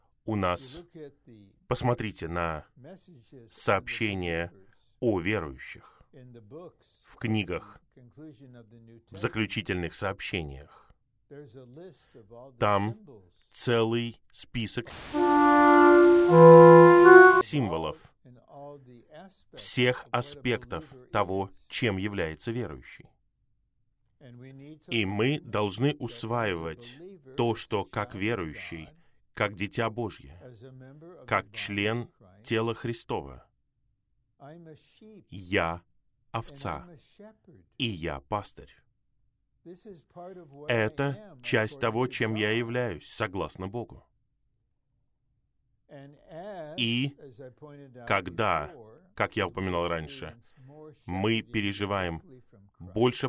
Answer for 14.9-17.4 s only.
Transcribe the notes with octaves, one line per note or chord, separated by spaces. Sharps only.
D4 F4
E3 F4
F#4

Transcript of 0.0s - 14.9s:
У нас, посмотрите на сообщения о верующих в книгах, в заключительных сообщениях. Там целый список